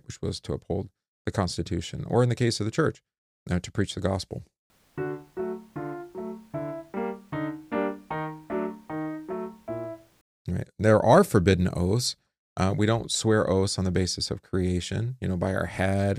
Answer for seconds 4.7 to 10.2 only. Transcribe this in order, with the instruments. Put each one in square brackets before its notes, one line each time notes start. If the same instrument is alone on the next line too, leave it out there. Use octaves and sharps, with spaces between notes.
[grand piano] D3 F#4
F#3 A3 F#4
D3 F4
F#3 A3
D3 E4
G3 A#3
D3 D#4
G3 A#3 D4
D#3 D#4
F#3 A3 D4
D#3 D#4
F#3 A3
A#2 E4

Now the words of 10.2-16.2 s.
right? There are forbidden oaths uh, we don't swear oaths on the basis of creation, you know, by our head